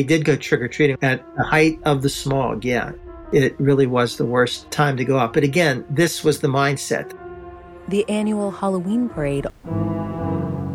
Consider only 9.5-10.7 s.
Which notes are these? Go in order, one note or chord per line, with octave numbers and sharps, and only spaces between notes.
G#1 G#2 E3
G#1 F#2 C#3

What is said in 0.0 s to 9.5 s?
did go trick or treating at the height of the smog, yeah. It really was the worst time to go out. But again, this was the mindset. The annual Halloween parade